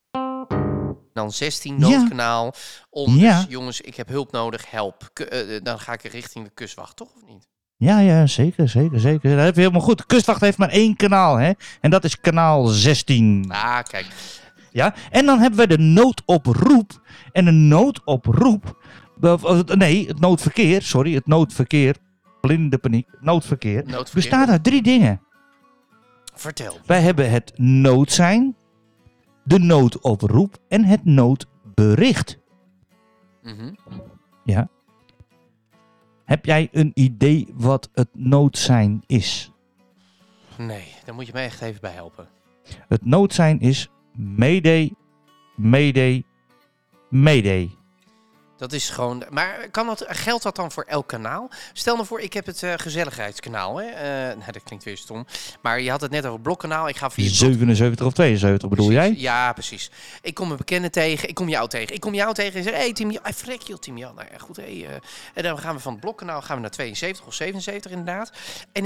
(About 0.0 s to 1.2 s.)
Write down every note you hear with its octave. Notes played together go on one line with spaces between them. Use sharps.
C4
C#2 G2 D3 D#5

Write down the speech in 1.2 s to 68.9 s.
dan 16, Ja. noodkanaal. Om, Ja. dus jongens, ik heb hulp nodig, help. Eh, eh, dan ga ik richting de kustwacht, toch of niet? Ja, ja, zeker, zeker, zeker. Dat heb je helemaal goed. De kustwacht heeft maar één kanaal, hè? En dat is kanaal 16. Ah, kijk. Ja? En dan hebben we de noodoproep. En de noodoproep... Nee, het noodverkeer. Sorry, het noodverkeer. Blinde paniek. Noodverkeer. Noodverkeer. Bestaat uit drie dingen. Vertel. Wij hebben het noodzijn, de noodoproep en het noodbericht. Mhm. Heb jij een idee wat het noodzijn is? Nee, daar moet je mij echt even bij helpen. Het noodzijn is mayday, mayday, mayday. Dat is gewoon. Maar kan dat, geldt dat dan voor elk kanaal? Stel nou voor, ik heb het eh, gezelligheidskanaal. Hè? Eh, nou, dat klinkt weer stom. Maar je had het net over blokkanaal. Ik ga via het blok- 77 of 72 bedoel Precies. jij? Ja, precies. Ik kom een bekende tegen. Ik kom jou tegen. Ik kom jou tegen en zeg: Hé, hey, Tim, Jan- hey, frek joh, Tim Jan. Nou ja, goed. Hey, eh, en dan gaan we van het blokkanaal gaan we naar 72 of 77 inderdaad. En